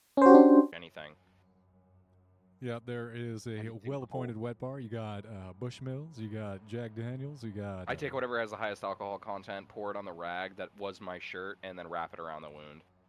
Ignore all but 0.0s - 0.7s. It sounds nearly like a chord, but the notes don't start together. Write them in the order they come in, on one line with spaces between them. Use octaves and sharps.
C#4 C5 F#4 G4 D4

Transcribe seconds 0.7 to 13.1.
Anything. Yeah, there is a Anything well-appointed wet bar. You got uh, Bushmills, you got Jack Daniels, you got. I take uh, whatever has the highest alcohol content, pour it on the rag that was my shirt, and then wrap it around the wound.